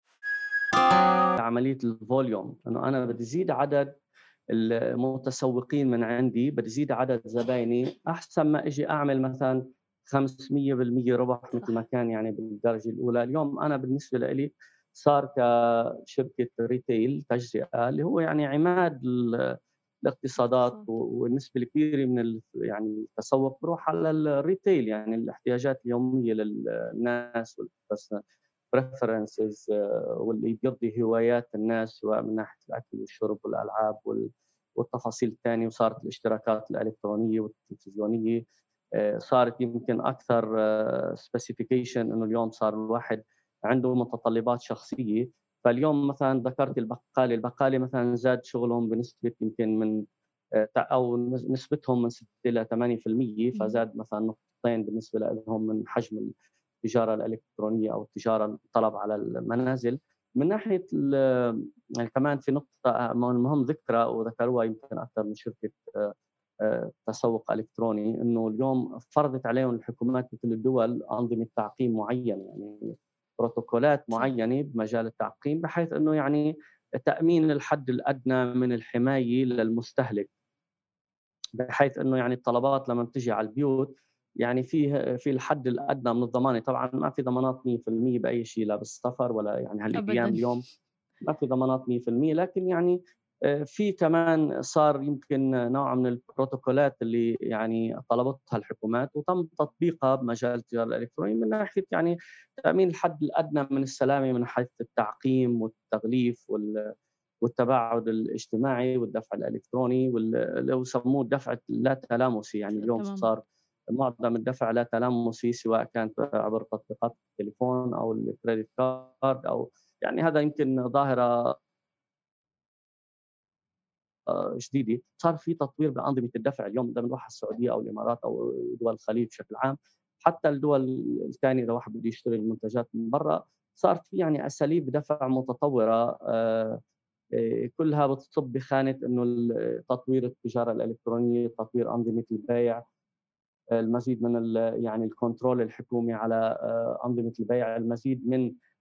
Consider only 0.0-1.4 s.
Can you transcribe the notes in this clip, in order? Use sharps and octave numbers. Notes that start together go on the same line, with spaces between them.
G#6
C4 F4 G5 D6 D#6
F#3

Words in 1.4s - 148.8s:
على عملية ال volume. انه أنا بدي زيد عدد المتسوقين من عندي بدي زيد عدد زبايني أحسن ما إجي أعمل مثلا 500% ربح مثل ما كان يعني بالدرجة الأولى. اليوم أنا بالنسبة لي صار كشركة retail تجزئة اللي هو يعني عماد الاقتصادات والنسبة الكبيرة من يعني التسوق بروح على ال retail يعني الاحتياجات اليومية للناس preferences آه، واللي بيرضي هوايات الناس سواء من ناحية الأكل والشرب والألعاب والتفاصيل الثانية وصارت الاشتراكات الإلكترونية والتلفزيونية آه، صارت يمكن أكثر سبيسيفيكيشن آه، إنه اليوم صار الواحد عنده متطلبات شخصية. فاليوم مثلا ذكرت البقالة، البقالة مثلا زاد شغلهم بنسبة يمكن من أو نسبتهم من 6 إلى 8% فزاد مثلا نقطتين بالنسبة لهم من حجم التجارة الإلكترونية أو التجارة الطلب على المنازل. من ناحية يعني كمان في نقطة مهم ذكرى وذكروها يمكن أكثر من شركة آه، تسوق إلكتروني إنه اليوم فرضت عليهم الحكومات مثل الدول أنظمة تعقيم معينه يعني بروتوكولات معينة بمجال التعقيم بحيث إنه يعني تأمين الحد الأدنى من الحماية للمستهلك. بحيث إنه يعني الطلبات لما بتجي على البيوت يعني في في الحد الأدنى من الضمانة. طبعا ما في ضمانات 100% بأي شيء لا بالسفر ولا يعني هالايام اليوم. ما في ضمانات 100% لكن يعني آه، في كمان صار يمكن نوع من البروتوكولات اللي يعني طلبتها الحكومات وتم تطبيقها بمجال التجارة الإلكترونية من ناحية يعني تأمين الحد الأدنى من السلامة من حيث التعقيم والتغليف وال والتباعد الاجتماعي والدفع الإلكتروني واللي يسموه الدفع اللا تلامسي يعني اليوم صار معظم الدفع لا تلمسي سواء كانت عبر تطبيقات التليفون أو الكريدت كارد أو يعني هذا يمكن ظاهرة آه، جديدة. صار في تطوير بأنظمة الدفع اليوم اذا بنروح السعودية أو الإمارات أو دول الخليج بشكل عام. حتى الدول الثانية إذا واحد بده يشتري المنتجات من برا صارت في يعني أساليب دفع متطورة آه، آه، كلها بتصب بخانة إنه تطوير التجارة الإلكترونية، تطوير أنظمة البيع، المزيد من يعني الكنترول الحكومي على آه، أنظمة البيع المزيد من